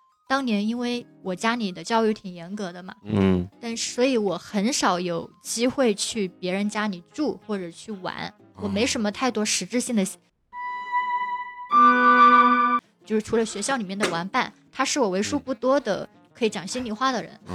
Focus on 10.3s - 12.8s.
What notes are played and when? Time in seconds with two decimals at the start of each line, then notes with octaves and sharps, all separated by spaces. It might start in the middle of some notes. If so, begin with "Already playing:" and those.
10.58 B5
11.71 B3 D6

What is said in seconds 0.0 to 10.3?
当年因为我家里的教育挺严格的嘛，嗯，但所以我很少有机会去别人家里住或者去玩，我没什么太多实质性的，